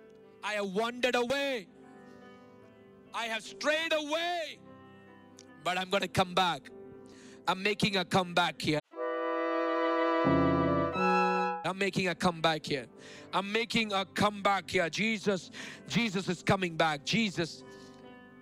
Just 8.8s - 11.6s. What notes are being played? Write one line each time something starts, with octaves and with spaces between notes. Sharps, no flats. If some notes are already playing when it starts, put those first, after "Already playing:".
E4 G4 B4 D#5
F2 C#3
D5
F#3 B4 G#5 E6